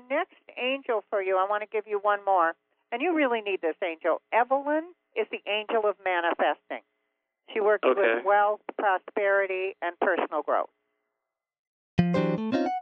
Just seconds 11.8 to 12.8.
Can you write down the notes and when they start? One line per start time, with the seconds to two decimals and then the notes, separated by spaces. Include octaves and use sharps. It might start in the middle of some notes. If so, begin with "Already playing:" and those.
11.99 F3
12.14 E3 F#3 D4 G4 C5
12.38 A3
12.52 C4 C#4 D#4 F4
12.66 F#5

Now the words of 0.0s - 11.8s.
next angel for you, I want to give you one more, and you really need this angel. Evelyn is the angel of manifesting. She works Okay. with wealth, prosperity, and personal growth.